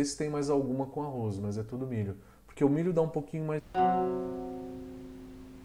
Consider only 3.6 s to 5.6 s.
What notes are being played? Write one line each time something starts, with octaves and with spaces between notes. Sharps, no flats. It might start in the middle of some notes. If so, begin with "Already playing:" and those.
C3 F#3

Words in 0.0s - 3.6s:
se tem mais alguma com arroz, mas é tudo milho. Porque o milho dá um pouquinho mais